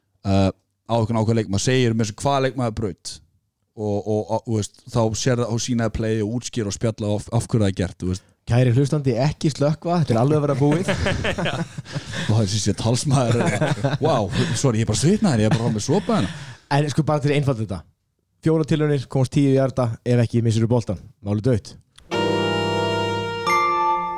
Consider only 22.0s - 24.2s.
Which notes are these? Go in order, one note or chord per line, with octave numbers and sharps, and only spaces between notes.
G#2 E3 G3 F4 A#4
F3 A5 D6 C7